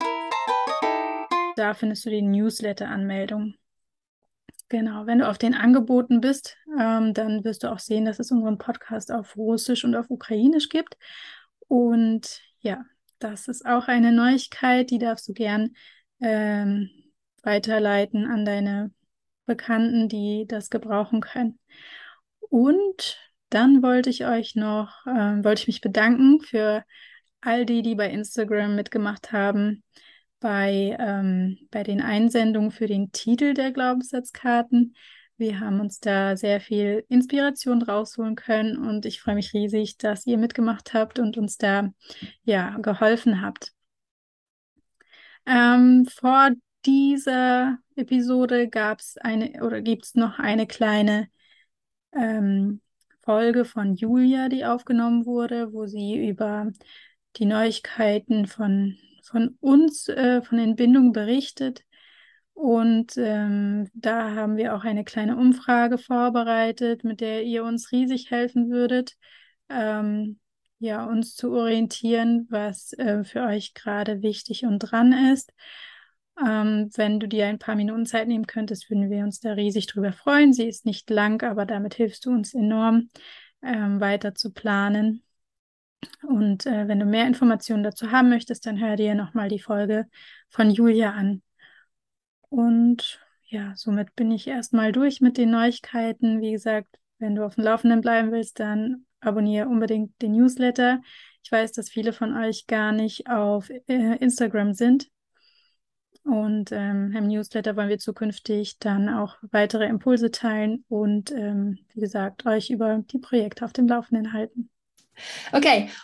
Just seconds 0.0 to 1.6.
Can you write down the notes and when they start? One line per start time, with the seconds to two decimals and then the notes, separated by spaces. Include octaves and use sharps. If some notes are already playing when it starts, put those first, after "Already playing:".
0.01 E4 A#4
0.31 C5 E5 A5 A#5
0.47 B4 G5 A5
0.67 C#5 D#5
0.82 D#4 E4 G4 A4
1.31 F4 C6